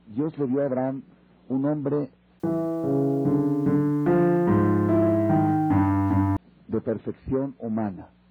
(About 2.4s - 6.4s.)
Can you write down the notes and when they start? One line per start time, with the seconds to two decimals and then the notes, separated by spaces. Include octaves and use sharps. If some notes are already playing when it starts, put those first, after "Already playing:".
2.43 E3
2.83 C#3
3.25 D3
3.66 D3
4.06 F3
4.47 G#2
4.89 E4
5.29 D#3
5.70 G2
6.10 G2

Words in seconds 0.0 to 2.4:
Dios le dio a Abraham un hombre